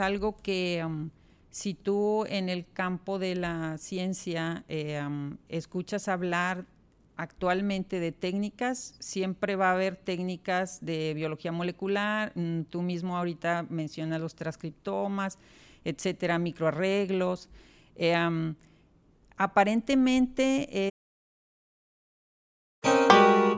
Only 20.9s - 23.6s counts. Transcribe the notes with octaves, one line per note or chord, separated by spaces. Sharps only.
C4 C#4 D#4 A#4
G3 G#3 F#4 G4 B4 D5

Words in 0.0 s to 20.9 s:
algo que um, si tú en el campo de la ciencia eh, escuchas hablar actualmente de técnicas, siempre va a haber técnicas de biología molecular, mm, tú mismo ahorita mencionas los transcriptomas, etcétera, microarreglos. Eh, aparentemente